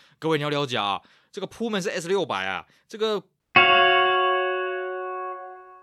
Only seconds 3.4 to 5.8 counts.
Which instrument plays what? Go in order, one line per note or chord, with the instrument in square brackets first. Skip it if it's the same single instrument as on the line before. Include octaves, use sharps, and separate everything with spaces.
[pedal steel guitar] F#4 C#5 F5